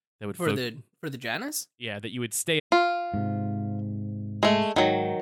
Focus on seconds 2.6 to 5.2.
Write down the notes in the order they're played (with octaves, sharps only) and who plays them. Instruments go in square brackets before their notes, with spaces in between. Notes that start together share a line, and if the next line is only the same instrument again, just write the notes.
[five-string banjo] F4
[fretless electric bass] G#2 C3
[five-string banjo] G#3 A3
[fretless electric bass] G#2 [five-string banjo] D#3 F#3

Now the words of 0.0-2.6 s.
that would For foc- the for the Janus? yeah that you would stay